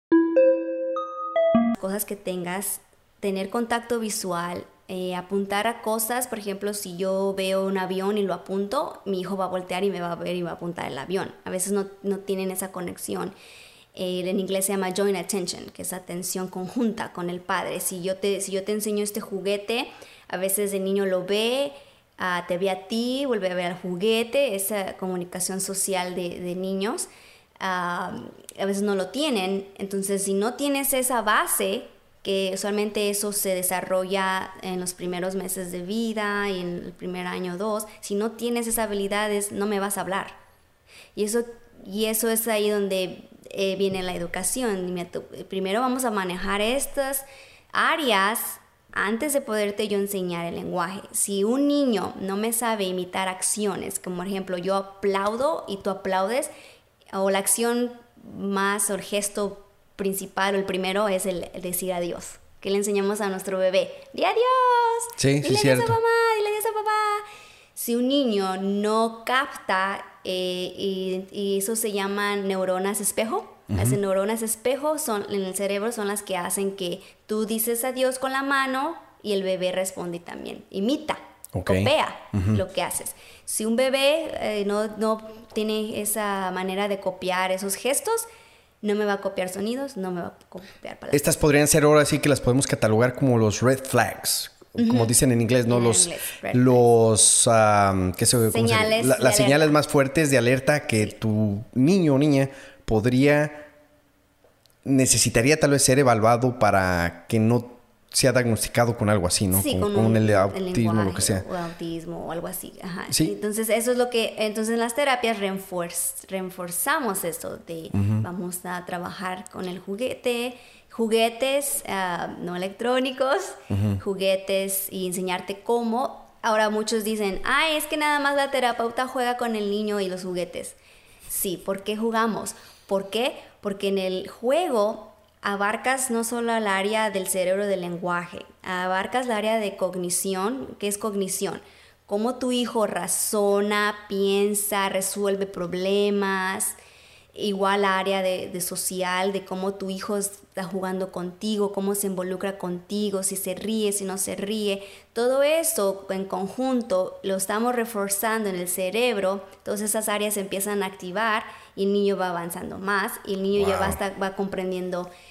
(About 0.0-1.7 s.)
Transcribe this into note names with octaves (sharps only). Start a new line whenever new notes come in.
E4
C5
D#6
E5
A#3